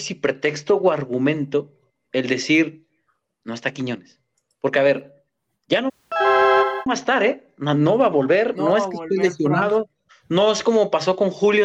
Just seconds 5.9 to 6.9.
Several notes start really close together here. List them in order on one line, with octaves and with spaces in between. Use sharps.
E5 G#5 G4 C5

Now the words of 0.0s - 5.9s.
si pretexto o argumento, el decir, no está Quiñones? Porque, a ver, ya no